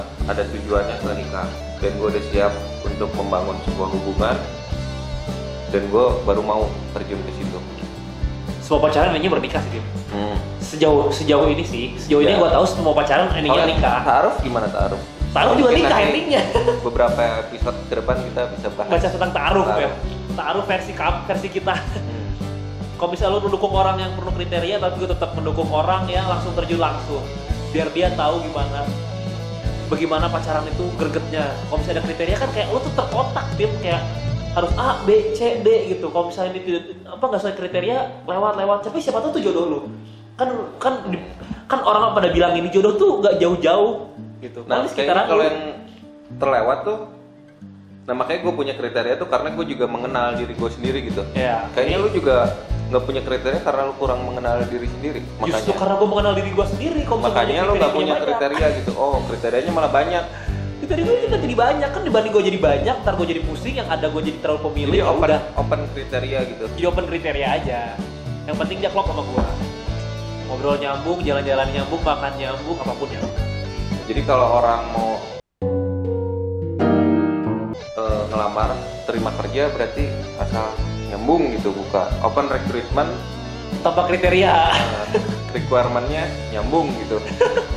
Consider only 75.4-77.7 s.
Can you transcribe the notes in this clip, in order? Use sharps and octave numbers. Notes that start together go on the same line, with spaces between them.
F#2 B4
A#4
E3
G3 A#3 D#4 E4
A2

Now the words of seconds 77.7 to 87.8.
eh, ngelamar terima kerja berarti asal nyambung gitu buka open recruitment Tanpa kriteria. eh, requirementnya nyambung gitu